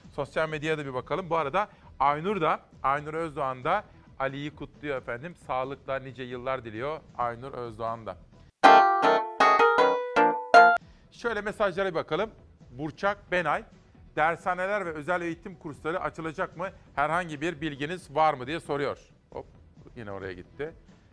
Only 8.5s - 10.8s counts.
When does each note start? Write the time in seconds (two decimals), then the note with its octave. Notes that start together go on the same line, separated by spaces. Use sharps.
8.63 D#3 F#3 A3 C#4 F4 G4
9.02 D#3 F#3 A3 C#4
9.40 D#3 F#3 A3 C#4 F#4 G#4
9.59 G#4 A#4
9.78 D#3 F#3 C#4 B4
10.16 F3 A#3 D4
10.54 F3 A#3 F5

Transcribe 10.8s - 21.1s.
Şöyle mesajlara bir bakalım. Burçak Benay, dershaneler ve özel eğitim kursları açılacak mı? Herhangi bir bilginiz var mı diye soruyor. Hop yine oraya gitti.